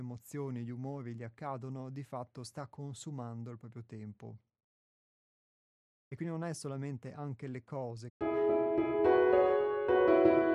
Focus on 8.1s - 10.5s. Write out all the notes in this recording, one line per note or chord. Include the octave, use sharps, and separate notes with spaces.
E4 G#4
E4
E4 G#4
F#4 B4
G#4 C#5
F#4 B4
E4
E4